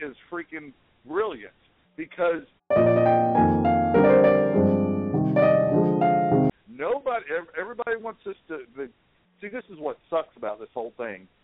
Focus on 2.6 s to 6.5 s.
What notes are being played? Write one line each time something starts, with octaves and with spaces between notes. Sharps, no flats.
D5
A#2 F3 A#3 D#5
D5
D#5
G5
F2 D#3 A#3 G#5
F5
D3 G3 C4 A#4
D5
C5
D5
G2 F3 G#3 C4
C3 D#3 G3
D5
D#5
D3 F3 G#3
F5
C3 D#3 G#3 C4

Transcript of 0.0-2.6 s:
is freaking brilliant because